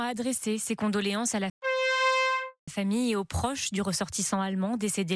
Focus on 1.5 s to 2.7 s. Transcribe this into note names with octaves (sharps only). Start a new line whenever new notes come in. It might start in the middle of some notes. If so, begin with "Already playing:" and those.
C5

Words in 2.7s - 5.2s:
famille et aux proches du ressortissant allemand décédé